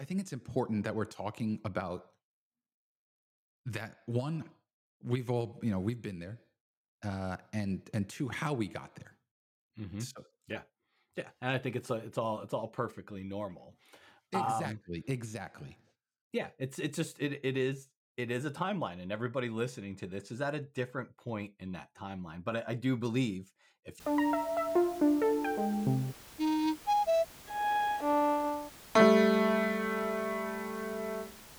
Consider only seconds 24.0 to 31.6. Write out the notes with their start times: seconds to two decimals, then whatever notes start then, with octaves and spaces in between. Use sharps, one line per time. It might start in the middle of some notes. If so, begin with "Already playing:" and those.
24.06 D4
24.18 A#5
24.33 E5
24.57 E5
24.75 F4
25.01 D4
25.22 A4
25.44 G5
25.57 G#3
25.86 C3
26.39 D#4
26.87 G#5
27.07 E5
27.52 G#5
28.04 D4
28.95 G3 A3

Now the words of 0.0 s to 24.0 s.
I think it's important that we're talking about that one we've all you know we've been there uh and and two how we got there mm-hmm. so, yeah yeah and i think it's a, it's all it's all perfectly normal exactly um, exactly yeah it's it's just it, it is it is a timeline and everybody listening to this is at a different point in that timeline but I, I do believe if